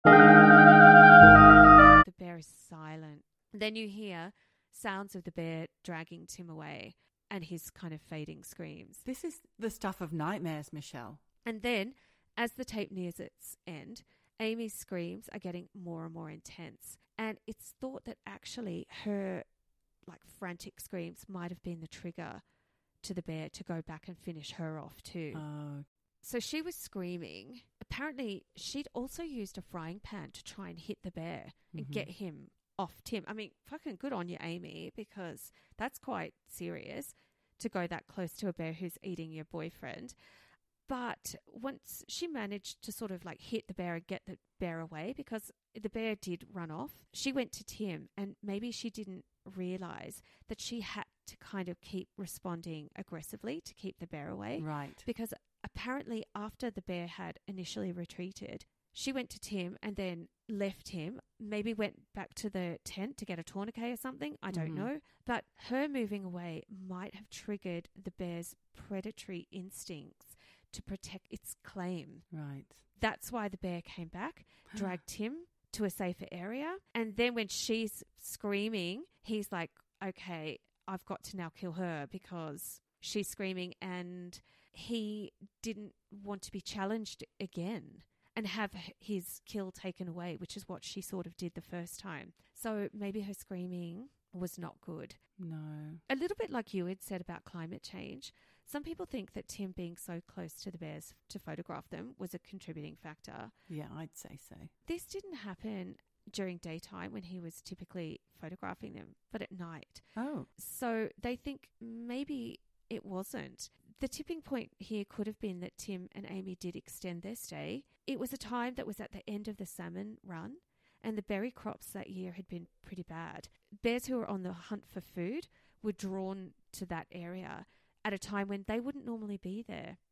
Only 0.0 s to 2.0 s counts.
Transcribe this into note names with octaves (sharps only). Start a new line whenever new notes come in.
D#3 G#3 D4 G#4 D#5 F5
G5
F5
G5
F5
G5
F5
G5
F5
G5
F5
G5
F5
G5
F5
G#1 G#2 D#3 F5
D#5
F5
D#5
D5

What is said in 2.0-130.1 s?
The bear is silent. Then you hear sounds of the bear dragging Tim away and his kind of fading screams. This is the stuff of nightmares, Michelle. And then, as the tape nears its end, Amie's screams are getting more and more intense. And it's thought that actually her like frantic screams might have been the trigger to the bear to go back and finish her off too. Oh, So she was screaming. Apparently, she'd also used a frying pan to try and hit the bear and mm-hmm. get him off Tim. I mean, fucking good on you, Amie, because that's quite serious to go that close to a bear who's eating your boyfriend. But once she managed to sort of like hit the bear and get the bear away, because the bear did run off, she went to Tim and maybe she didn't realize that she had to kind of keep responding aggressively to keep the bear away right. because apparently after the bear had initially retreated, she went to Tim and then left him, maybe went back to the tent to get a tourniquet or something, I don't mm-hmm. know. But her moving away might have triggered the bear's predatory instincts to protect its claim. Right. That's why the bear came back, dragged him to a safer area. And then when she's screaming, he's like, okay, I've got to now kill her because she's screaming. And he didn't want to be challenged again and have his kill taken away, which is what she sort of did the first time. So maybe her screaming was not good. No. A little bit like you had said about climate change, some people think that Tim being so close to the bears to photograph them was a contributing factor. Yeah, I'd say so. This didn't happen during daytime when he was typically photographing them, but at night. Oh, So they think maybe it wasn't. The tipping point here could have been that Tim and Amy did extend their stay. It was a time that was at the end of the salmon run, and the berry crops that year had been pretty bad. Bears who were on the hunt for food were drawn to that area at a time when they wouldn't normally be there.